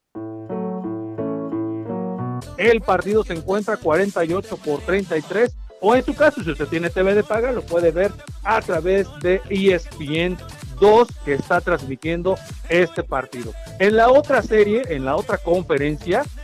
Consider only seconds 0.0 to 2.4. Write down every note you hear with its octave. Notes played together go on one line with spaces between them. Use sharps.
A2
F#3 A3
A2
E3 A3 C#4 E4
A2
F#3 A#3
B2